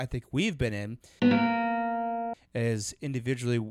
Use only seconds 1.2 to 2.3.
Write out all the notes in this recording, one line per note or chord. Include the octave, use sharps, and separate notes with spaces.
B3
A#3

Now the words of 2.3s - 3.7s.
is individually